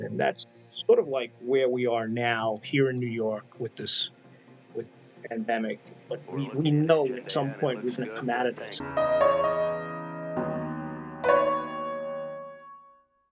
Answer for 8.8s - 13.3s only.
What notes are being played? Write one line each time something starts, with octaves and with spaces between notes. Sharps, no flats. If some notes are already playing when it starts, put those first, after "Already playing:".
Already playing: E2 C#3 E3
D#5
C#5
D#5
D#2 D#3 F#3 B3
B4
C#5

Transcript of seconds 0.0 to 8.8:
And that's sort of like where we are now here in new york with this with pandemic. But we, we know at some point we're going to come out of this.